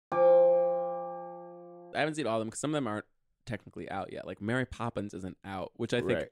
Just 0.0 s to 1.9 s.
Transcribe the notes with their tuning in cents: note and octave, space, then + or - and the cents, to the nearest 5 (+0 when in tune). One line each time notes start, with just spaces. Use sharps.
F3 +0 G5 +40 D6 +0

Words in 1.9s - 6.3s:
I haven't seen all of them because some of them aren't technically out yet. Like Mary Poppins isn't out, which I think Right.